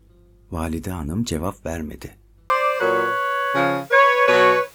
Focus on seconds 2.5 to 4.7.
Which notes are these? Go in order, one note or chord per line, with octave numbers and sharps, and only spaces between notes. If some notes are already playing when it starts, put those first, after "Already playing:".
Already playing: C5 D5
A#2 F#3 B4 C#5
C#3 F3
B4 C#5
B2 F#3 B4 C#5